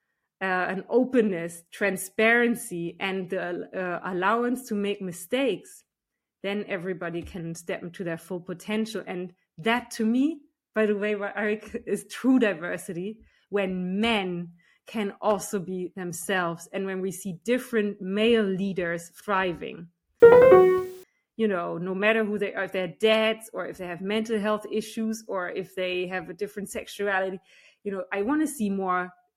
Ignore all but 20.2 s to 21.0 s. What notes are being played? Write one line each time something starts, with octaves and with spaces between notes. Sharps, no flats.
A#4
B4
C5
F#4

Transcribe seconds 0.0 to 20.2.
uh, an openness, transparency, and the uh, allowance to make mistakes, then everybody can step into their full potential. And that, to me, by the way, Eric is true diversity when men can also be themselves, and when we see different male leaders thriving.